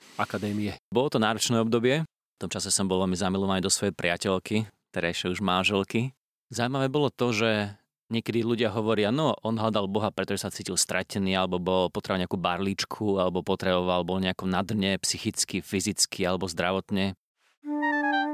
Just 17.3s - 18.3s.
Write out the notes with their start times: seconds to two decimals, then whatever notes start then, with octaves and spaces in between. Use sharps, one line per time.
17.64 D4
17.82 A#5
17.92 A5
18.03 G#5
18.13 G5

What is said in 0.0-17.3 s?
akadémie. Bolo to náročné obdobie, v tom čase som bol veľmi zamilovaný do svojej priateľky, terajšej už manželky. Zaujímavé bolo to, že niekedy ľudia hovoria, no on hľadal Boha, pretože sa cítil stratený, alebo bol potreboval nejakú barličku, alebo potreboval, bol nejako nadrne, psychicky, fyzicky alebo zdravotne.